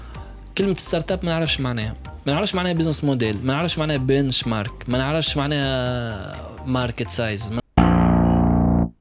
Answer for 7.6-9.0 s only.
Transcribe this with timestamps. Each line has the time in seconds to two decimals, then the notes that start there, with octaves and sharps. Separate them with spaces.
7.77 A#1 F2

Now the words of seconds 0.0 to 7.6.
كلمة startup ما نعرفش معناها. ما نعرفش معناها business model ما نعرفش معناها benchmark ما نعرفش معناها market size ما